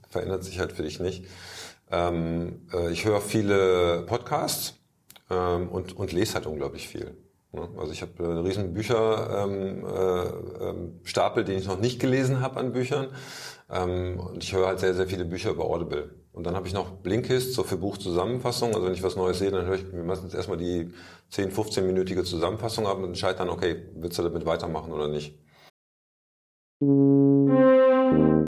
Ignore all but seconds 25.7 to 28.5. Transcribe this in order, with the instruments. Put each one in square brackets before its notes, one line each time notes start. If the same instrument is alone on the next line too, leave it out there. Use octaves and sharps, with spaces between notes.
[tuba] C#3
[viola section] C4
[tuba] D#2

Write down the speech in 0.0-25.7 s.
Verändert sich halt für dich nicht. Ähm, äh, ich höre viele Podcasts ähm, und, und lese halt unglaublich viel. Ne? Also ich habe einen riesen Bücherstapel, ähm, äh, ähm, den ich noch nicht gelesen habe an Büchern. Ähm, und ich höre halt sehr, sehr viele Bücher über Audible. Und dann habe ich noch Blinkist, so für Buchzusammenfassung. Also wenn ich was Neues sehe, dann höre ich mir meistens erstmal die 10, 15-minütige Zusammenfassung ab und entscheide dann, okay, willst du damit weitermachen oder nicht.